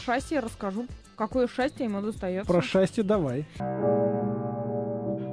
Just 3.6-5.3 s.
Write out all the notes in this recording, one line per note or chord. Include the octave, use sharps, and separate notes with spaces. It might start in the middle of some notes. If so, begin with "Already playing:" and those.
Already playing: C2
A#2 G#3
C2
A#2 G#3
C2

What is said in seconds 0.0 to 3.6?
счастье расскажу. Какое счастье ему достается? Про счастье давай.